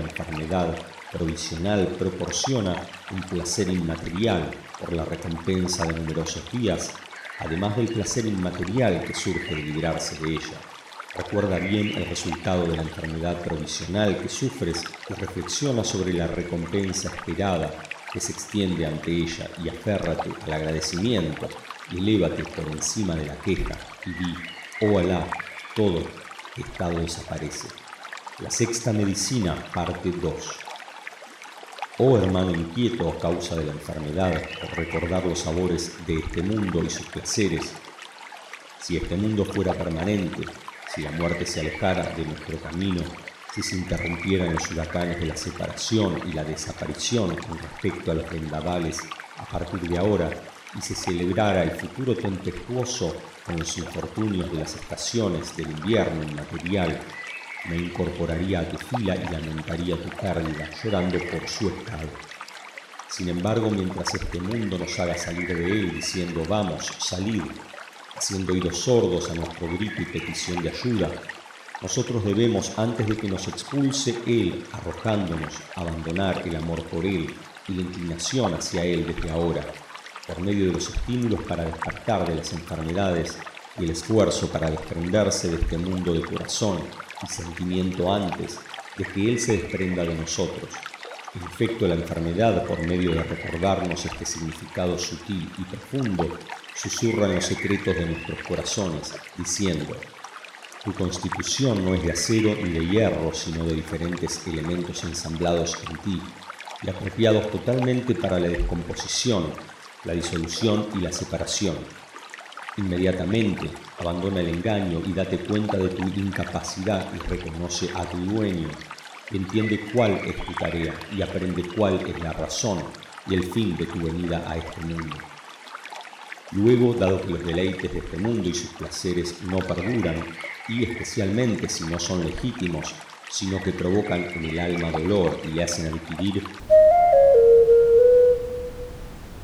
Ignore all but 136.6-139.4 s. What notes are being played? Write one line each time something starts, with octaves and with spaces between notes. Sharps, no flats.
D#5
F5
C#5
A#4
A#4
B4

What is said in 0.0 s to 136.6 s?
enfermedad provisional proporciona un placer inmaterial por la recompensa de numerosos días, además del placer inmaterial que surge de librarse de ella. Recuerda bien el resultado de la enfermedad provisional que sufres y reflexiona sobre la recompensa esperada que se extiende ante ella y aférrate al agradecimiento y elévate por encima de la queja y di, oh Alá, todo estado desaparece. La sexta medicina, parte 2. Oh hermano inquieto a causa de la enfermedad, por recordar los sabores de este mundo y sus placeres, si este mundo fuera permanente, si la muerte se alejara de nuestro camino, si se interrumpieran los huracanes de la separación y la desaparición con respecto a los vendavales a partir de ahora, y se celebrara el futuro tempestuoso con los infortunios de las estaciones del invierno inmaterial me incorporaría a tu fila y lamentaría tu pérdida, llorando por su estado. Sin embargo, mientras este mundo nos haga salir de él diciendo vamos, salid, haciendo oídos sordos a nuestro grito y petición de ayuda, nosotros debemos, antes de que nos expulse Él, arrojándonos, abandonar el amor por Él y la inclinación hacia Él desde ahora, por medio de los estímulos para despertar de las enfermedades y el esfuerzo para desprenderse de este mundo de corazón y sentimiento antes de que Él se desprenda de nosotros. En efecto, la enfermedad, por medio de recordarnos este significado sutil y profundo, susurra en los secretos de nuestros corazones, diciendo, tu constitución no es de acero ni de hierro, sino de diferentes elementos ensamblados en ti y apropiados totalmente para la descomposición, la disolución y la separación Inmediatamente abandona el engaño y date cuenta de tu incapacidad y reconoce a tu dueño. Entiende cuál es tu tarea y aprende cuál es la razón y el fin de tu venida a este mundo. Luego, dado que los deleites de este mundo y sus placeres no perduran, y especialmente si no son legítimos, sino que provocan en el alma dolor y hacen adquirir